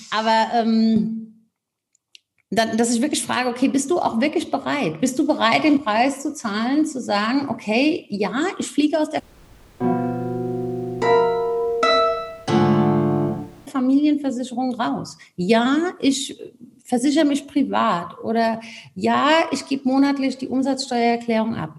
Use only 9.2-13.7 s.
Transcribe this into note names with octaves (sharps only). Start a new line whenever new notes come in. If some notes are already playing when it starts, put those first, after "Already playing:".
B2 F3
A#4 E5 F5 B5
E5
G#2 D3 F3 A3